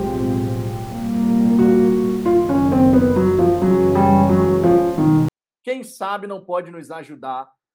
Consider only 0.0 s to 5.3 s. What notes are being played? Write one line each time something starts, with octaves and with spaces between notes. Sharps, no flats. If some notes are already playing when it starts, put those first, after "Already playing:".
Already playing: B1 A2 F3 G#3 C4 G4
C2 A#2 G3 A#3
F#4
F#1 F#2 D#3 F4
C#4
C4
B3
F#3
F3
F#2 C#3 E3 F#3 G#3 C#4
G3
F#3
F3
C2 B2 D#3 G#3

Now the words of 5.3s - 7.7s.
Quem sabe não pode nos ajudar